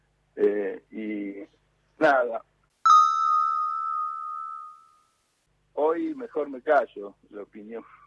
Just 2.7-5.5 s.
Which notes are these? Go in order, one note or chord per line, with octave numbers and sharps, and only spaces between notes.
D#6 E6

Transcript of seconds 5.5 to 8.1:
hoy mejor me callo la opinión